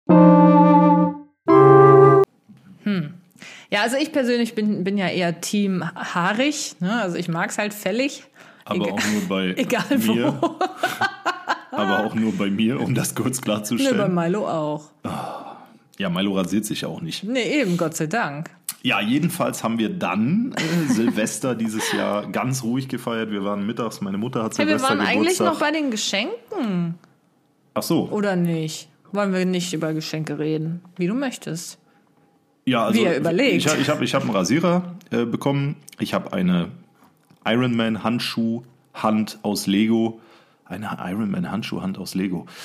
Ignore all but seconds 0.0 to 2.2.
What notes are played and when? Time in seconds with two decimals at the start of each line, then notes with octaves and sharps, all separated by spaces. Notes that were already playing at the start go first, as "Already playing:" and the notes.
0.09 F3 D4 D#4 C5
1.48 C#3 E4 G4 C6